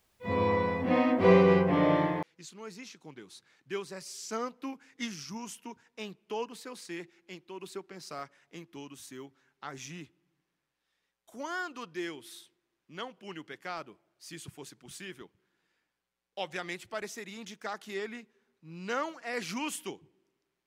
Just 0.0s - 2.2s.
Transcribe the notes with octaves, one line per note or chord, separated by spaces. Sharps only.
F2 G#2 B4
B3 C4 D#4
F#2 E3 F#3 G4 B4 C5
D3 D#3 F3 D4 D#4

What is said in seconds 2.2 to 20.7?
Isso não existe com Deus. Deus é santo e justo em todo o seu ser, em todo o seu pensar, em todo o seu agir. Quando Deus não pune o pecado, se isso fosse possível, obviamente pareceria indicar que ele não é justo,